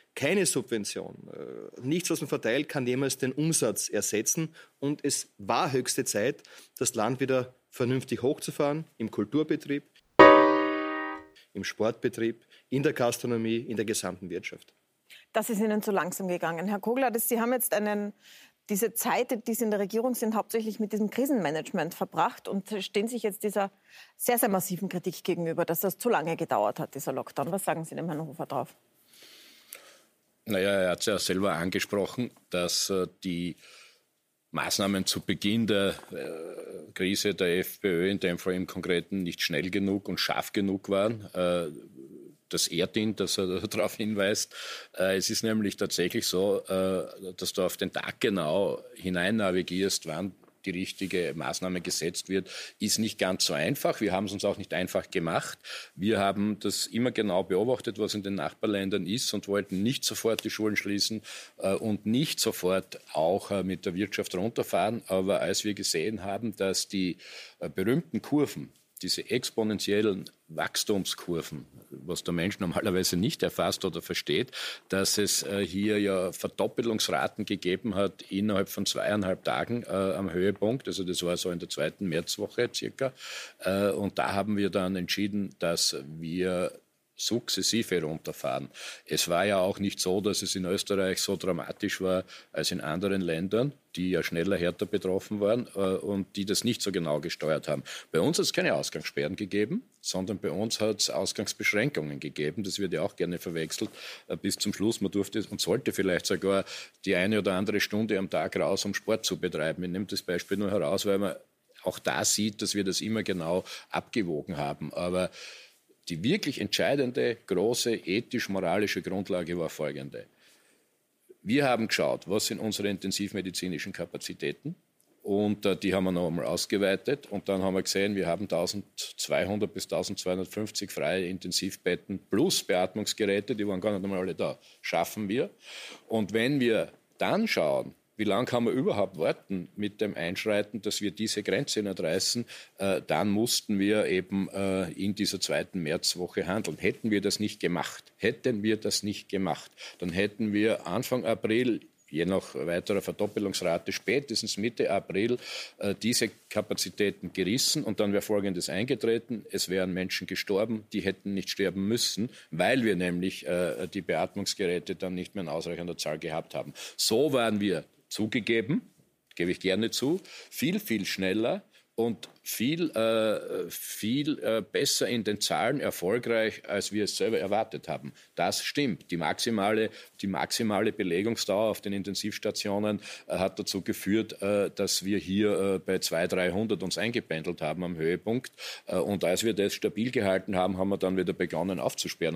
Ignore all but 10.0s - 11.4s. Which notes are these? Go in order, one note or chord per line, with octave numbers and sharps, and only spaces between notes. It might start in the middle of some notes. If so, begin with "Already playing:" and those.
D#4 G4 B4 C#5 D#5